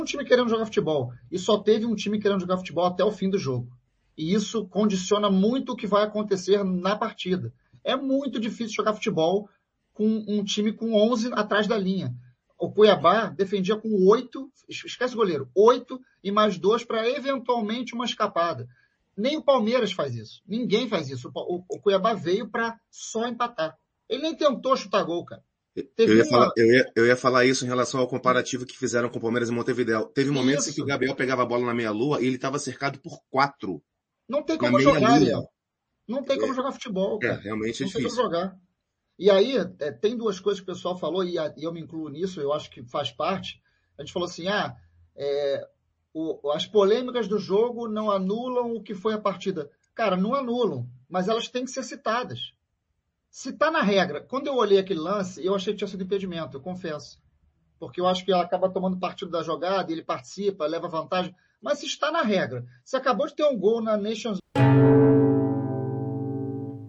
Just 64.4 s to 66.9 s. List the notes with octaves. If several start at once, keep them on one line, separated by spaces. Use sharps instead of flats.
A2 C3 C#4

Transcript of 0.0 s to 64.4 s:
um time querendo jogar futebol. E só teve um time querendo jogar futebol até o fim do jogo. E isso condiciona muito o que vai acontecer na partida. É muito difícil jogar futebol com um time com 11 atrás da linha. O Cuiabá defendia com oito, esquece o goleiro, oito e mais dois para eventualmente uma escapada. Nem o Palmeiras faz isso. Ninguém faz isso. O, o Cuiabá veio para só empatar. Ele nem tentou chutar gol, cara. Eu ia, falar, eu, ia, eu ia, falar, isso em relação ao comparativo que fizeram com o Palmeiras e Montevideo. Teve momentos isso. em que o Gabriel pegava a bola na meia-lua e ele estava cercado por quatro. Não tem como jogar, Ariel. Não tem como é, jogar futebol. É, cara. É, realmente é não difícil. Tem como jogar. E aí, é, tem duas coisas que o pessoal falou, e, a, e, eu me incluo nisso, eu acho que faz parte. A gente falou assim, ah, é, o, as polêmicas do jogo não anulam o que foi a partida. Cara, não anulam, mas elas têm que ser citadas. Se tá na regra, quando eu olhei aquele lance, eu achei que tinha sido impedimento, eu confesso. Porque eu acho que ela acaba tomando partido da jogada, ele participa, leva vantagem. Mas se está na regra, se acabou de ter um gol na Nations